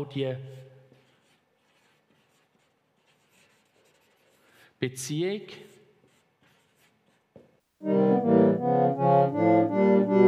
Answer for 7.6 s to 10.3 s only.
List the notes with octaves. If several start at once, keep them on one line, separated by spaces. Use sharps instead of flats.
C3 D#3 G3 D#4
C4
B3
A2 E3 G3 A#3
C#3 F3 B3
C#3 F3 C#4
A2 F3 D4
A#2 G3 D4
B2 G3 D4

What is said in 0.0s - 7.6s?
die Beziehung